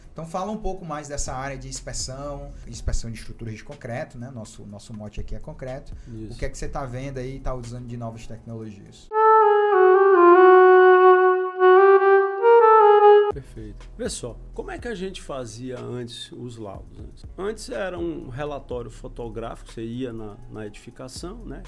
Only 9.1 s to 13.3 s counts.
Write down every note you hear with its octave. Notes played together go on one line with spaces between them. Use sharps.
A4
G#4
F#4
G4
F4
F#4
F#4
G4
G4
A#4
A4
G#4
G#4